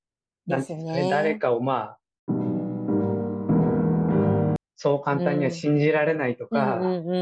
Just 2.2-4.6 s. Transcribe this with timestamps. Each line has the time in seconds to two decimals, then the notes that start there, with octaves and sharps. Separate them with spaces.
2.28 B1 B2 G3
2.88 G#2 G3 A#3
3.49 E1 E2 B2 A#3 E4
4.08 G#1 G#2 G3 A#3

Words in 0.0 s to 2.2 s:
なんです誰かをまあ、